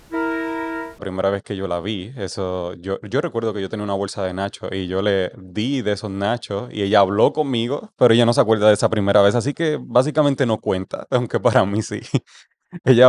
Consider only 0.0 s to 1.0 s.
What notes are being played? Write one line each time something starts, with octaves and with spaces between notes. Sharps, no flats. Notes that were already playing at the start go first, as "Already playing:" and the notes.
E4 A#4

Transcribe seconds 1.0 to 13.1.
primera vez que yo la vi. Eso, yo, yo recuerdo que yo tenía una bolsa de nachos y yo le di de esos nachos y ella habló conmigo, pero ella no se acuerda de esa primera vez, así que básicamente no cuenta, aunque para mí sí. Ella